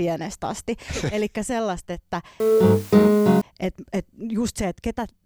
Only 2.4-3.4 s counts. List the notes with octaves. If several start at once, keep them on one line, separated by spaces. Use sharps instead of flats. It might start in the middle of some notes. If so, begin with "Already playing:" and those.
Already playing: A3
G#2 F#3
D#2 D#3 F#3 G#3
C#3 F#3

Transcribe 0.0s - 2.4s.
pienestä asti. Eli sellaista, että